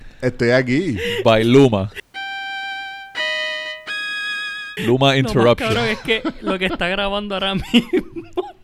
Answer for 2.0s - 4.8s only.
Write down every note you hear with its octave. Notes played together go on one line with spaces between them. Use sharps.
G5
D#5 B5
D#6 G#6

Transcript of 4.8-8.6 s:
Luma Interruption. cabrón es que lo que está grabando ahora mismo